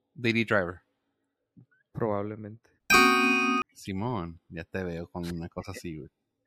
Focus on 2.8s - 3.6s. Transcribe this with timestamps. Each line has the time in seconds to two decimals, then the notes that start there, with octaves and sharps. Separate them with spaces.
2.90 A#3 C4 C#4 F#4 G5 D#6 D#7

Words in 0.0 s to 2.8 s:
daily driver. Probablemente.